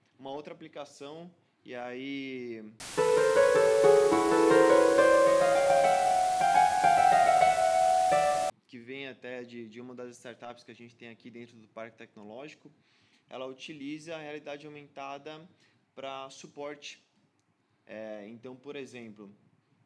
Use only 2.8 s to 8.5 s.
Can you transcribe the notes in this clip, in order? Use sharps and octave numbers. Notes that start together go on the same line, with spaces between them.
A4 B4
A#4 C5
B4 C#5
G4 A4
F#4 G#4
E4 F#4
A4 B4
A#4 C5
B4 C#5
C5 D5
C#5 D#5
D#5 F5
F5 G5
F5 G5
E5 F#5
F5 G5
F#5 G#5
F5 G5
E5 F#5
D#5 F5
E5 F#5
E5 F#5
D5 E5